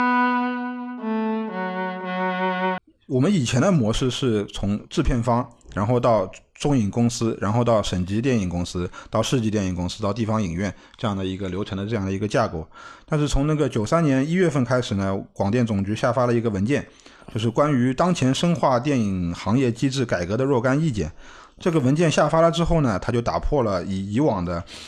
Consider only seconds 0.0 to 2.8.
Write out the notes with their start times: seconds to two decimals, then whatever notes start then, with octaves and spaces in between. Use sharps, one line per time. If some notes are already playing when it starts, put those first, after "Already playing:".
Already playing: B3
1.00 A3
1.52 F#3
2.04 F#3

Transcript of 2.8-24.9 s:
我们以前的模式是从制片方，然后到中影公司，然后到省级电影公司，到市级电影公司，到地方影院这样的一个流程的这样的一个架构。但是从那个九三年一月份开始呢，广电总局下发了一个文件，就是关于当前深化电影行业机制改革的若干意见。这个文件下发了之后呢，他就打破了以以往的